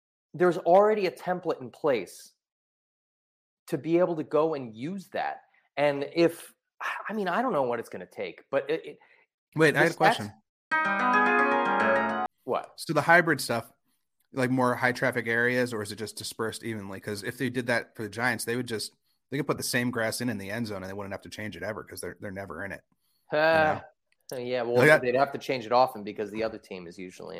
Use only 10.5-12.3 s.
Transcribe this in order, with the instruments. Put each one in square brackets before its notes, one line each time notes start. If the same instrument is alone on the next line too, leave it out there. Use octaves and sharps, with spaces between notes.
[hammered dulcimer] D#4
G3
B3
G#4
F4
C#4
A#4
G3
A2
A#5
F#5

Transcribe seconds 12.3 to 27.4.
What? So the hybrid stuff, like more high traffic areas, or is it just dispersed evenly? Because if they did that for the Giants, they would just they could put the same grass in in the end zone, and they wouldn't have to change it ever because they're they're never in it. Uh, you know? Yeah, well, like they'd have to change it often because the other team is usually